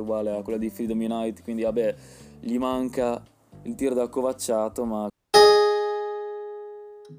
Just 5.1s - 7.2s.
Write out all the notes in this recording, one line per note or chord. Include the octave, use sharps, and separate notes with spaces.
G#4 D#5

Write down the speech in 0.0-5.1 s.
uguale a quella di Freedom Unite, quindi vabbè, gli manca il tiro da covacciato, ma